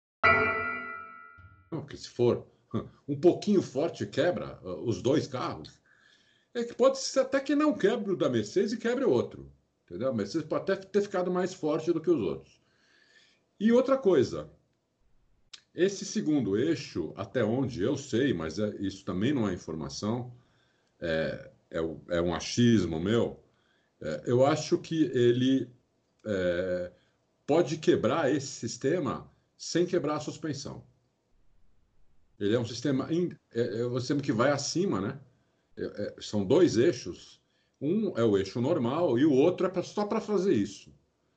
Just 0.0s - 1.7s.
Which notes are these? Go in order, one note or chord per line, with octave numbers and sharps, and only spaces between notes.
E6 F6 B6 C#7 D7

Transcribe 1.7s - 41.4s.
Porque se for um pouquinho forte quebra uh, os dois carros, é que pode ser até que não quebre o da Mercedes e quebre outro. Entendeu? A Mercedes pode até ter ficado mais forte do que os outros. E outra coisa, esse segundo eixo, até onde eu sei, mas é, isso também não é informação, é, é, é um achismo meu, é, eu acho que ele é, pode quebrar esse sistema sem quebrar a suspensão. Ele é um sistema, in, é, é um sistema que vai acima, né? São dois eixos um é o eixo normal e o outro é só para fazer isso.